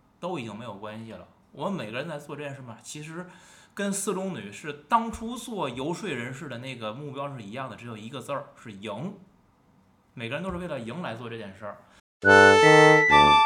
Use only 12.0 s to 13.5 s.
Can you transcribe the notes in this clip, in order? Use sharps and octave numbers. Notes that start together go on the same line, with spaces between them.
G2 A4 F#6
D#3 B6
D2 A5 D6